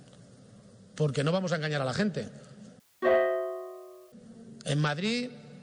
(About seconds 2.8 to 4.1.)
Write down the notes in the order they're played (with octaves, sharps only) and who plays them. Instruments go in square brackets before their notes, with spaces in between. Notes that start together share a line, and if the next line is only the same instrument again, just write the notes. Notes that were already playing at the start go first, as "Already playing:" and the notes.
[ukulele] F#4 C5 D#5 E5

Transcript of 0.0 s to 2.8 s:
porque no vamos a engañar a la gente.